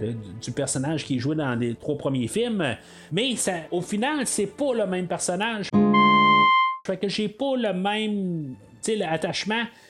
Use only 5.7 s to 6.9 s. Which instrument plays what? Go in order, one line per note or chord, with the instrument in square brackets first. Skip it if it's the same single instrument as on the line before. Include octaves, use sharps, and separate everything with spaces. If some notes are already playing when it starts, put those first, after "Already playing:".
[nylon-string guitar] D2 G#3 F4
[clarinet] C6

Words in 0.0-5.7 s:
du personnage qui jouait dans les trois premiers films. Mais au final, c'est pas le même personnage.